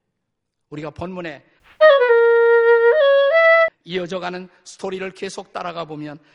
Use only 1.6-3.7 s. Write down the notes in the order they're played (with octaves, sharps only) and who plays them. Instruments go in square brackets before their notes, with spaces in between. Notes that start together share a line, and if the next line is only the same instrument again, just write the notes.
[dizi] D#5
C#5
B4
A#4
D#5
C#5
E5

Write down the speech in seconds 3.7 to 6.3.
이어져가는 스토리를 계속 따라가 보면